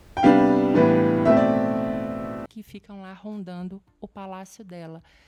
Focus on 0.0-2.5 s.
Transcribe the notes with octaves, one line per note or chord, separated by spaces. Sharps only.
G5
C3 G3 B3 D4 F5
A2 E3 G3 B3 D4
B2 A3 C4 E5
D5